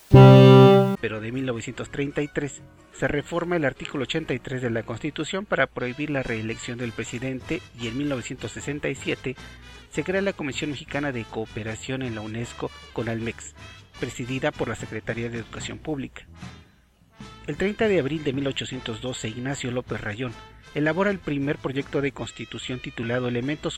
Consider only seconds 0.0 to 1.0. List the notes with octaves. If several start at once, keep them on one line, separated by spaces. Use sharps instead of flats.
C3 G3